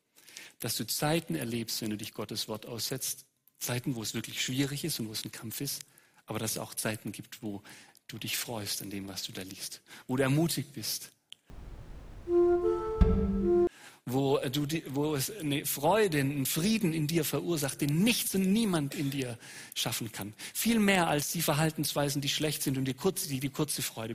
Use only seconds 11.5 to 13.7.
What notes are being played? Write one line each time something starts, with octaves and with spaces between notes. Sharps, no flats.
F4
A4
G3
F4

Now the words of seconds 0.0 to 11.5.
Dass du Zeiten erlebst, wenn du dich Gottes Wort aussetzt, Zeiten, wo es wirklich schwierig ist und wo es ein Kampf ist, Aber dass es auch Zeiten gibt, wo du dich freust an dem, was du da liest, wo du ermutigt bist,